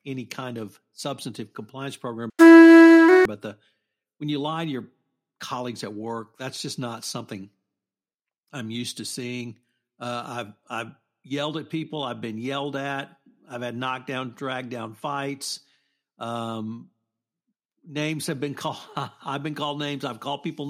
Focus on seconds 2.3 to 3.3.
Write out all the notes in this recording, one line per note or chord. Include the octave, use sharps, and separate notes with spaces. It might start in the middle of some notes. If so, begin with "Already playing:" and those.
E4
F#4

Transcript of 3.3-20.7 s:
But the when you lie to your colleagues at work, that's just not something I'm used to seeing. Uh, I've I've yelled at people. I've been yelled at. I've had knockdown, drag down fights. Um, names have been called. I've been called names. I've called people